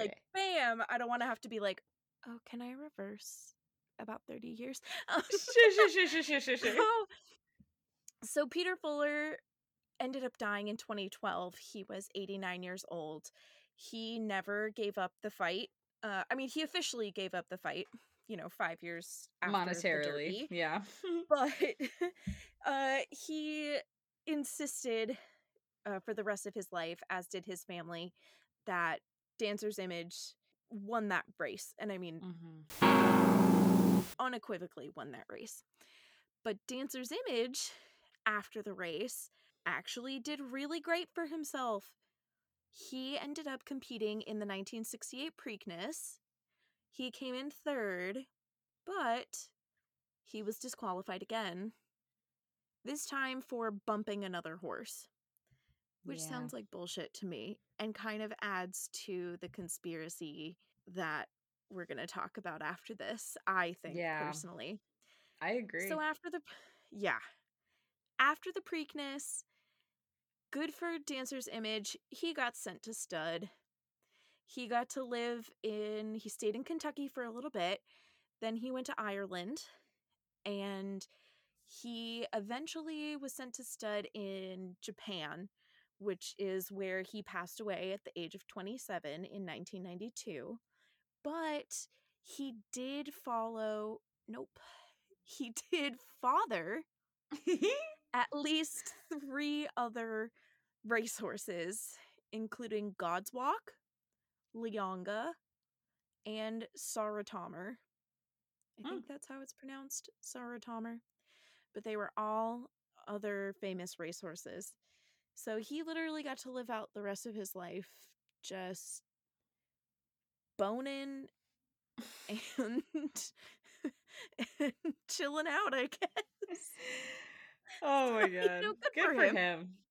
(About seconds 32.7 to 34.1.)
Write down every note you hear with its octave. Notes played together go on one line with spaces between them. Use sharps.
B1 G#2 F#3 C4 A#4 C#5